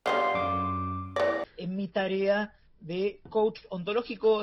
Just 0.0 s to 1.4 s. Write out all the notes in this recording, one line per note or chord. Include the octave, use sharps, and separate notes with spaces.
D3 G3 D#4 F5 C6
F#2 D6
E3 D5 A#6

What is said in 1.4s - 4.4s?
en mi tarea de coach ontológico.